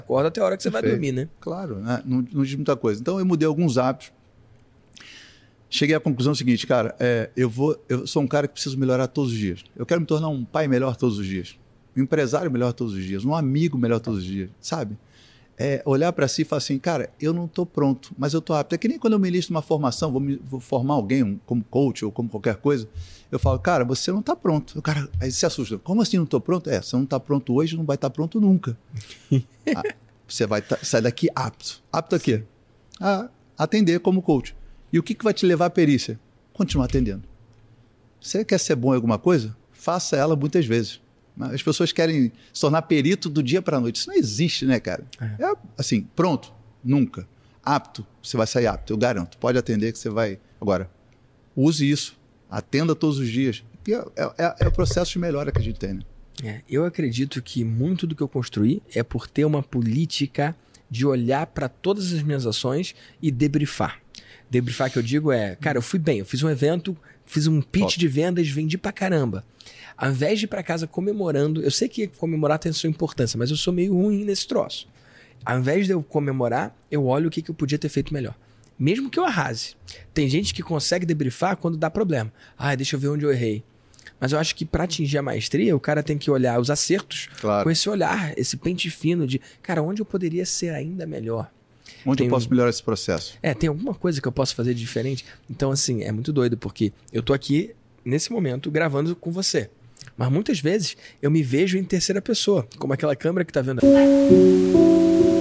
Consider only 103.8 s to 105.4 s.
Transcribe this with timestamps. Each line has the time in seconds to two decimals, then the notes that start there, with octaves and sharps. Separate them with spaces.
103.82 C#4
104.29 F#3
104.74 E4
105.20 E4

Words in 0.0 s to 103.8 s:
acorda até a hora que você vai Perfeito. dormir, né? Claro, né? não, não diz muita coisa. Então eu mudei alguns hábitos. Cheguei à conclusão seguinte, cara, é, eu vou, eu sou um cara que preciso melhorar todos os dias. Eu quero me tornar um pai melhor todos os dias, um empresário melhor todos os dias, um amigo melhor todos os dias, sabe? É, olhar para si e falar assim, cara, eu não estou pronto, mas eu estou apto. É que nem quando eu me listo numa formação, vou, me- vou formar alguém um- como coach ou como qualquer coisa, eu falo, cara, você não está pronto. O cara aí se assusta. Como assim não estou pronto? É, você não está pronto hoje, não vai estar pronto nunca. Ah, você vai tá- sair daqui apto. Apto a quê? A atender como coach. E o que, que vai te levar à perícia? Continuar atendendo. Você quer ser bom em alguma coisa? Faça ela muitas vezes. Mas As pessoas querem se tornar perito do dia para a noite. Isso não existe, né, cara? É. assim, pronto, nunca. Apto, você vai sair apto, eu garanto. Pode atender que você vai. Agora, use isso. Atenda todos os dias. E É, é- é o processo de melhora que a gente tem, né? É, eu acredito que muito do que eu construí é por ter uma política de olhar para todas as minhas ações e debriefar. Debriefar que eu digo é, cara, eu fui bem, eu fiz um evento, fiz um pitch Top. de vendas, vendi pra caramba. Ao invés de ir pra casa comemorando, eu sei que comemorar tem sua importância, mas eu sou meio ruim nesse troço. Ao invés de eu comemorar, eu olho o que, que eu podia ter feito melhor. Mesmo que eu arrase. Tem gente que consegue debriefar quando dá problema. Ah, deixa eu ver onde eu errei. Mas eu acho que para atingir a maestria, o cara tem que olhar os acertos Claro. com esse olhar, esse pente fino de, cara, onde eu poderia ser ainda melhor? Onde Tem eu posso um- melhorar esse processo? É, tem alguma coisa que eu posso fazer de diferente? Então, assim, é muito doido, porque eu tô aqui, nesse momento, gravando com você. Mas muitas vezes eu me vejo em terceira pessoa, como aquela câmera que tá vendo